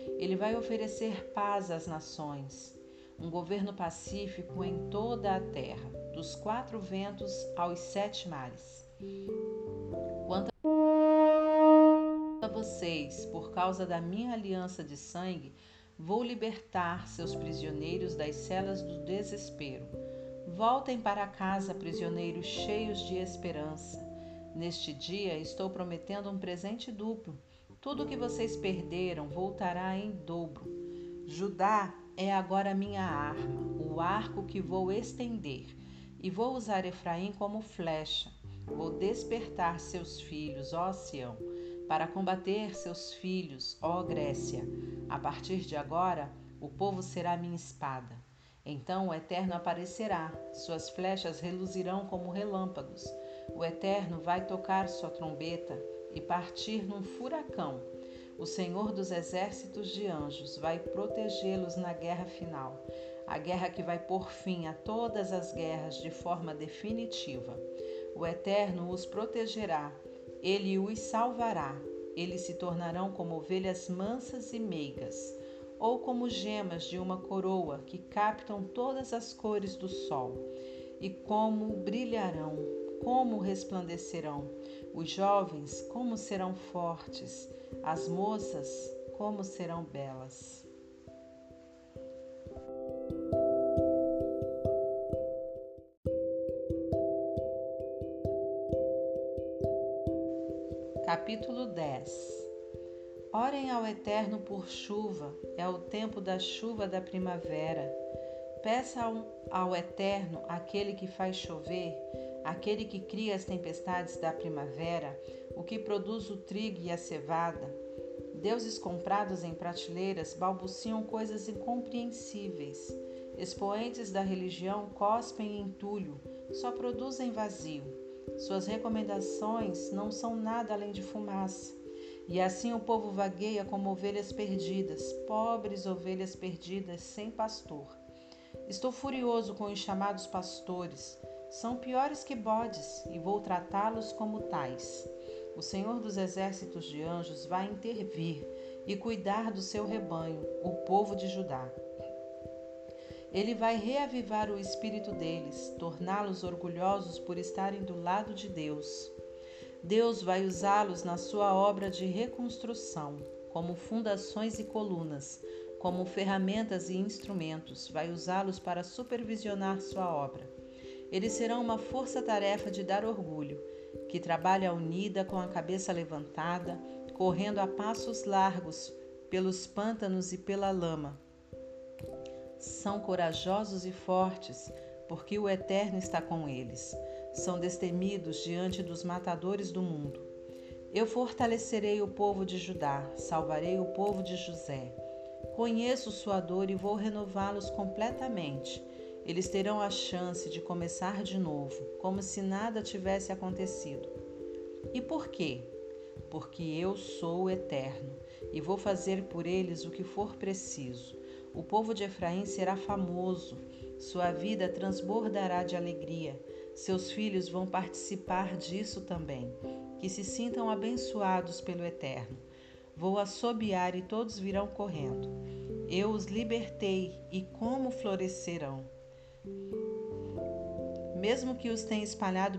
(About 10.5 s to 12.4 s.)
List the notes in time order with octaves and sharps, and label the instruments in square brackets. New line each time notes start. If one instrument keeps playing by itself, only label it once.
[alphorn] D#4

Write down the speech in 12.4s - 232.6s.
a vocês, por causa da minha aliança de sangue, vou libertar seus prisioneiros das celas do desespero. Voltem para casa, prisioneiros cheios de esperança. Neste dia estou prometendo um presente duplo. Tudo o que vocês perderam voltará em dobro. Judá é agora minha arma, o arco que vou estender, e vou usar Efraim como flecha. Vou despertar seus filhos, ó Sião para combater seus filhos, ó Grécia. A partir de agora, o povo será minha espada. Então o Eterno aparecerá, suas flechas reluzirão como relâmpagos. O Eterno vai tocar sua trombeta e partir num furacão. O Senhor dos exércitos de anjos vai protegê-los na guerra final, a guerra que vai pôr fim a todas as guerras de forma definitiva. O Eterno os protegerá ele os salvará. Eles se tornarão como ovelhas mansas e meigas, ou como gemas de uma coroa que captam todas as cores do sol. E como brilharão, como resplandecerão. Os jovens, como serão fortes. As moças, como serão belas. Capítulo 10 Orem ao Eterno por chuva, é o tempo da chuva da primavera. Peçam ao Eterno, aquele que faz chover, aquele que cria as tempestades da primavera, o que produz o trigo e a cevada. Deuses comprados em prateleiras balbuciam coisas incompreensíveis. Expoentes da religião cospem entulho, só produzem vazio. Suas recomendações não são nada além de fumaça. E assim o povo vagueia como ovelhas perdidas, pobres ovelhas perdidas sem pastor. Estou furioso com os chamados pastores. São piores que bodes e vou tratá-los como tais. O Senhor dos exércitos de anjos vai intervir e cuidar do seu rebanho, o povo de Judá. Ele vai reavivar o espírito deles, torná-los orgulhosos por estarem do lado de Deus. Deus vai usá-los na sua obra de reconstrução, como fundações e colunas, como ferramentas e instrumentos, vai usá-los para supervisionar sua obra. Eles serão uma força-tarefa de dar orgulho, que trabalha unida com a cabeça levantada, correndo a passos largos pelos pântanos e pela lama, são corajosos e fortes, porque o Eterno está com eles. São destemidos diante dos matadores do mundo. Eu fortalecerei o povo de Judá, salvarei o povo de José. Conheço sua dor e vou renová-los completamente. Eles terão a chance de começar de novo, como se nada tivesse acontecido. E por quê? Porque eu sou o Eterno e vou fazer por eles o que for preciso. O povo de Efraim será famoso, sua vida transbordará de alegria. Seus filhos vão participar disso também. Que se sintam abençoados pelo Eterno. Vou assobiar e todos virão correndo. Eu os libertei e como florescerão. Mesmo que os tenha espalhado